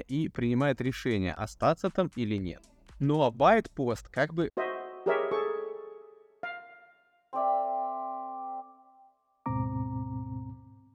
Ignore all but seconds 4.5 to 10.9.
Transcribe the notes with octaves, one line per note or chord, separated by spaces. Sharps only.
F#4 C5 D#5 E5
G4 G#4 A#4 C#5 D#5 E5
G#4 A4 C#6
F5
C4 A4 D5 E5
D2 G#2 B2 C4 A#5 D6